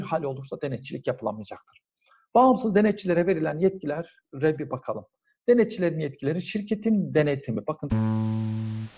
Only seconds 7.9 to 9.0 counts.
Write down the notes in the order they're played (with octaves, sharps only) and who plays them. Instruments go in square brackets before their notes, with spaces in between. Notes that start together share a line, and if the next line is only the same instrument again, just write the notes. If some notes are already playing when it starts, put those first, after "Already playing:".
[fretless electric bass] A2